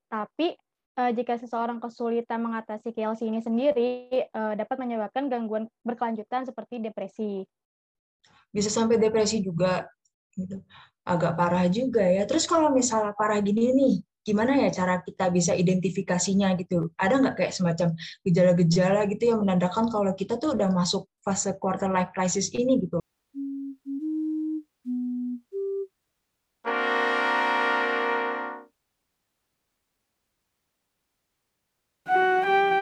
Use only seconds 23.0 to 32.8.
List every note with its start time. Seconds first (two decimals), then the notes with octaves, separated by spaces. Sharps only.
23.35 C#4
23.86 C#4
24.00 D#4
24.85 B3
25.53 G4
26.67 A#3 C4 D4 F#4 A#4
32.09 F#4 F#5
32.46 G4 G5